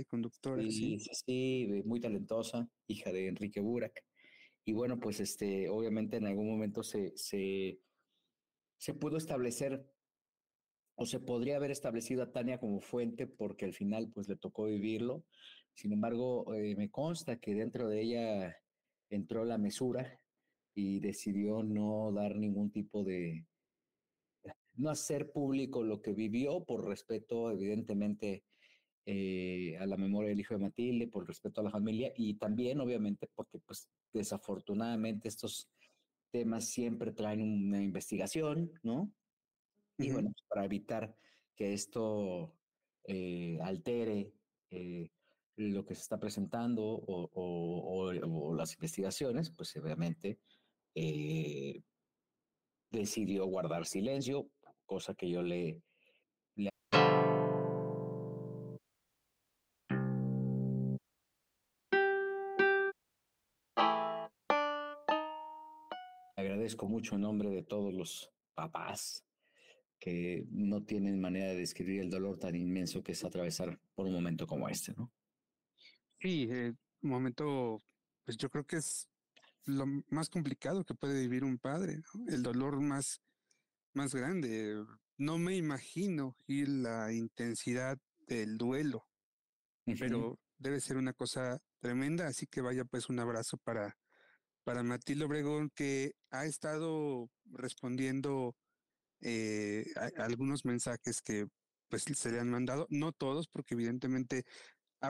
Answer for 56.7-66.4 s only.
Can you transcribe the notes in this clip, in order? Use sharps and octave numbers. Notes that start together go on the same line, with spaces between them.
B2 D3 F3 G3 E5
C2
G4
G4
E3 A3 E4 G4 G#4
D4
D#4 A5
F#5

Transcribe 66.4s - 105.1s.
agradezco mucho en nombre de todos los papás que no tienen manera de describir el dolor tan inmenso que es atravesar por un momento como este, ¿no? Sí, eh, un momento, pues yo creo que es lo más complicado que puede vivir un padre, ¿no? el dolor más, más grande. No me imagino y la intensidad del duelo, pero debe ser una cosa tremenda, así que vaya pues un abrazo para, para Matilde Obregón, que ha estado respondiendo eh, a, algunos mensajes que pues se le han mandado, no todos, porque evidentemente ha